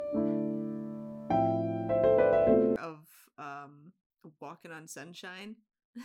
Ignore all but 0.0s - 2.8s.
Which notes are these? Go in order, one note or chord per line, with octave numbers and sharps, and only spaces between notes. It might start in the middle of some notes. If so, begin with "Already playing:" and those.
Already playing: D5
D3 A3 E4
A2 F3 C4 E4 E5 G5
C5 E5
A4 C5
B4 D5
C5 E5
B2 A3 C4 F4 A4 C5